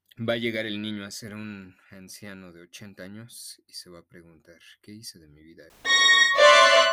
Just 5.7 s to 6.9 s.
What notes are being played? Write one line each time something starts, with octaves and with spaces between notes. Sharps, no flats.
C#6 A#6
C#5 D5 E5 C6 F#6